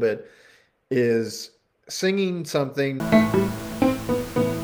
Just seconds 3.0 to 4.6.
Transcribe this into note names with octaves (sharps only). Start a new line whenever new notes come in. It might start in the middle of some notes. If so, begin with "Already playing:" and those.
Already playing: A2 E3
A3
G3
C4
B3
A2 E3 B3